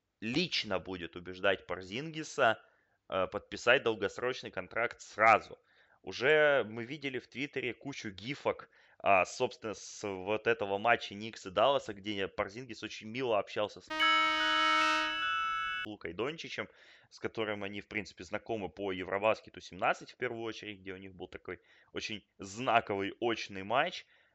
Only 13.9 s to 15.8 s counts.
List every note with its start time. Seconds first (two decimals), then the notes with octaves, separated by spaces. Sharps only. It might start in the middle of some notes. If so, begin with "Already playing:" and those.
Already playing: D#4
14.00 E6 G#6 C#7 F#7
14.40 F#6
14.81 C#7 E7
15.22 F#6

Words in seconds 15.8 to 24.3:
Лукой Дончичем, с которым они, в принципе, знакомы по Евробаскету 17 в первую очередь, где у них был такой очень знаковый очный матч.